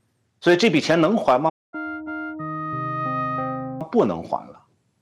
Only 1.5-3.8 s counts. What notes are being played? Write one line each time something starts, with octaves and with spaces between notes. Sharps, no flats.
D#4 F5
D#4 F5
D#3 D#5
C3
C4
C4